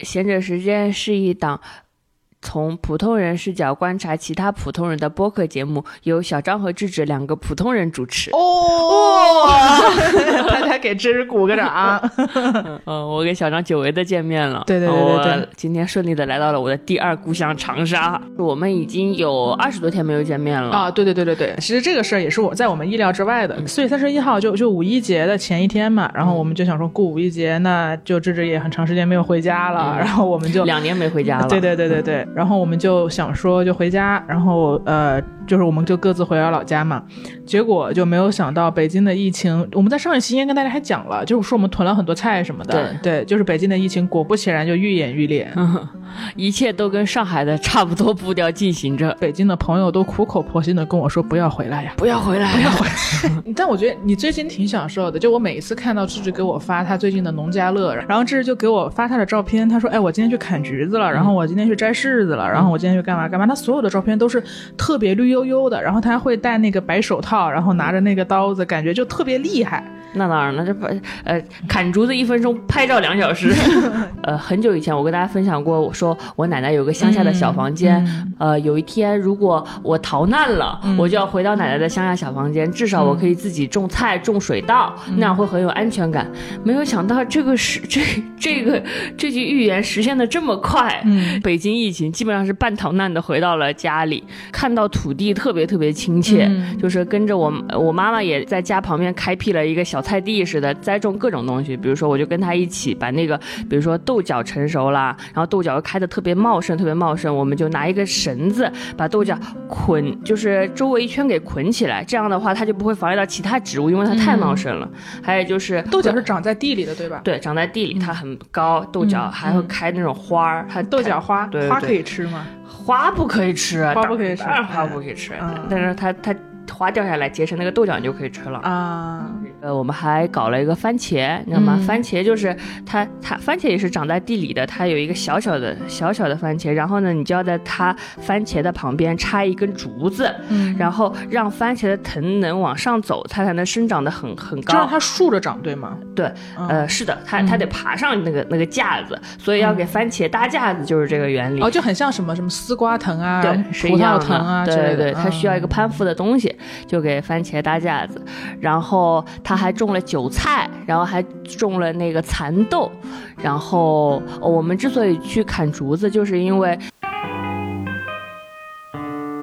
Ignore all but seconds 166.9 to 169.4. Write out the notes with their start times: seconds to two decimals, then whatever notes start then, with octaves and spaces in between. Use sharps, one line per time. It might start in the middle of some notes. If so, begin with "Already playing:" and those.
167.03 G4
167.13 G#4
167.23 G2 F3 B4
167.44 G#4
167.87 C5
168.08 D#5
168.94 D3